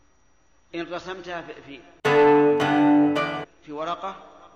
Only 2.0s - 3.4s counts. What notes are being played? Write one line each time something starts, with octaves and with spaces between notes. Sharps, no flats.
G2 D3 B3 A4
G2 D3 B3
E2 D3 B3 D5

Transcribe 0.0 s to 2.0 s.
إن رسمتها في في,